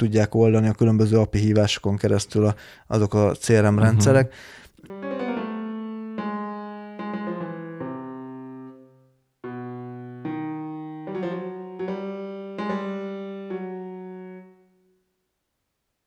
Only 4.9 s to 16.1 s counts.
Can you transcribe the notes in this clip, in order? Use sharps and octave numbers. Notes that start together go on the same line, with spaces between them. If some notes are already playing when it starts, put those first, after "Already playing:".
Already playing: G3
C#4
C4
B3
A#3
A3
G#3
G#3
G#3
F3
E3
C3
B2
D#3
G3
F#3
F3
F#3
F#3
G3
G#3
G3
F#3